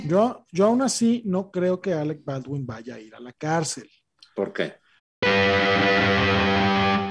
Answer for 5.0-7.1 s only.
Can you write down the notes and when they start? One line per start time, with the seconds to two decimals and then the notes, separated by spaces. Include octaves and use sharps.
5.23 G3 B4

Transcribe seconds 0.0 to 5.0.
Yo, yo aún así no creo que Alec Baldwin vaya a ir a la cárcel. ¿Por qué?